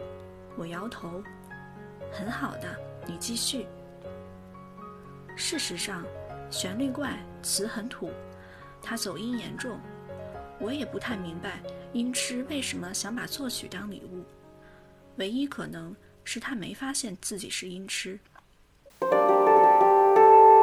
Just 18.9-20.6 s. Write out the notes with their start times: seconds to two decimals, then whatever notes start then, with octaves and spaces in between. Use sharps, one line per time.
19.02 C5
19.11 G3 A#3 D4 D5
19.29 G4
19.46 A4
19.57 A4
19.64 G4
19.81 G4
20.16 A4